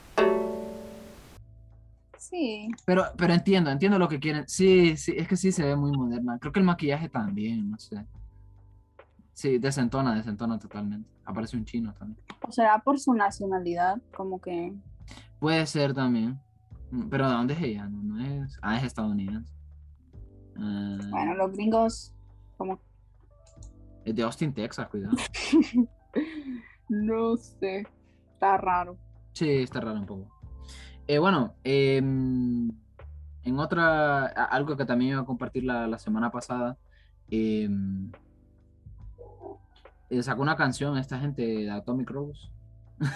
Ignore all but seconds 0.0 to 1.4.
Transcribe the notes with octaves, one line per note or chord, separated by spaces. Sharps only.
F#3 G3 A3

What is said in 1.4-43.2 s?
Sí, Pero, pero entiendo, entiendo lo que quieren. Sí, sí, es que sí se ve muy moderna. Creo que el maquillaje también, no sé. Sí, desentona, desentona totalmente. Aparece un chino también. o será por su nacionalidad, como que... Puede ser también. Mm, Pero ¿de dónde es ella? No, es. Ah, es estadounidense. Ah, Bueno, los gringos, como... es de Austin, Texas, cuidado. No sé, está raro. Sí, está raro un poco. Eh, bueno, em, en otra, algo que también iba a compartir la, la semana pasada, em, eh, sacó una canción esta gente de Atomic Rose.